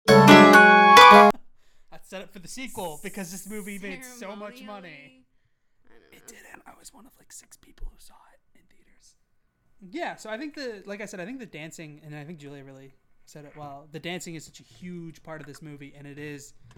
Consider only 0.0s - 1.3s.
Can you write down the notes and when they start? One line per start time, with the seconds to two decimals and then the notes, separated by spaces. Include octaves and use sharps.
0.08 C#2 G3 A3 A4 C#5 F#5
0.28 F#3 G#3 D4 G#4 E5
0.53 G#5 C#6 F#6
0.97 B4 D6
1.11 G#3 F5